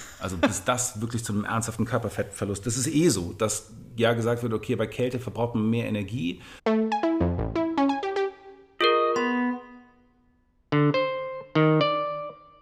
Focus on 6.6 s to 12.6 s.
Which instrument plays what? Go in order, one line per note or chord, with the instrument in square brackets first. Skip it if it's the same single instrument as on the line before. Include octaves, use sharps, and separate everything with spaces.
[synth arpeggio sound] A3
G#5
E4
F2
A1
E4
C#4
G#5
G4
G4
[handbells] F4 G#4 A#4 [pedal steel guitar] D#5
[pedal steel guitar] B3 [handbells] C6
[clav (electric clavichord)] D3
C5
D#3
D5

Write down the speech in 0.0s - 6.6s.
also bis das wirklich zu einem ernsthaften Körperfettverlust, das ist eh so, dass ja gesagt wird, okay, bei Kälte verbraucht man mehr Energie